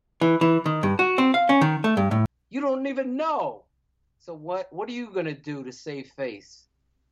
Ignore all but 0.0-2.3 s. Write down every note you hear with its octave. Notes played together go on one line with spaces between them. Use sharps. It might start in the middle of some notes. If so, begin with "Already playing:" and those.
E3
E3
D#3
G2
F#4
C4
F5
C#4
D#3
A3
G2
A2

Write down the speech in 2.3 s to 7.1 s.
you don't even know. So what what are you gonna do to save face?